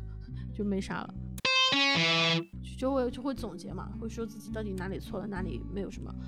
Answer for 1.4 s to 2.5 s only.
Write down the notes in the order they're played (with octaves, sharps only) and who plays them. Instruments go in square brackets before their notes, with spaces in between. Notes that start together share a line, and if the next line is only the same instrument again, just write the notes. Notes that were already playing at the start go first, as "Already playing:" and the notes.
[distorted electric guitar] C5
C#4
E3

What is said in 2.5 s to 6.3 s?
就会就会总结嘛，会说自己到底哪里错了，哪里没有什么。